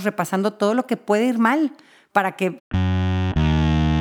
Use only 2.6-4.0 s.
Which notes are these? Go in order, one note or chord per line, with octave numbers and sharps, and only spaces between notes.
F#2
D#2